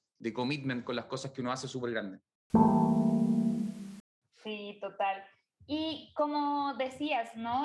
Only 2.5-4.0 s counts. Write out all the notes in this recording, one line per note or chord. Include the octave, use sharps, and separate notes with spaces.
E3 G3 A3 A#3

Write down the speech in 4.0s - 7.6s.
Sí, total. Y como decías, ¿no?